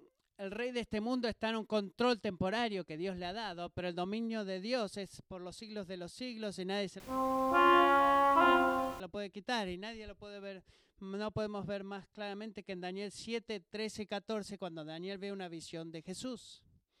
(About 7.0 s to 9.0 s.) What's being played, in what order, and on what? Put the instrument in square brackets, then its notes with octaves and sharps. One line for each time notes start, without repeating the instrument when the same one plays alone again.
[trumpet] C4
[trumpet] C#4 [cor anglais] F4
[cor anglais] E4
[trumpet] C4 [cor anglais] F4